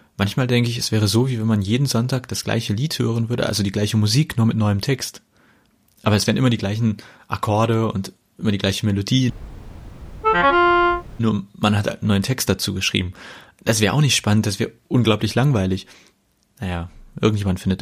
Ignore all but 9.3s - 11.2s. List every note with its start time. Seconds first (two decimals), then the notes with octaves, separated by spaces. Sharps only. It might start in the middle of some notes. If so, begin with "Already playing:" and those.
10.25 A4
10.34 F3
10.42 C#4
10.51 F4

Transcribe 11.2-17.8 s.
nur man hat einen neuen Text dazu geschrieben. Das wäre auch nicht spannend, das wäre unglaublich langweilig. Naja, Irgendjemand findet